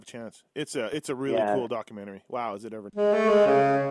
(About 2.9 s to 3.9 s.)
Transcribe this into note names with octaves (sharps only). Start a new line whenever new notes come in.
G#3
A3
G#3
C#3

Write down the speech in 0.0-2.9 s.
chance. It's a it's a really Yeah. cool documentary. Wow, is it ever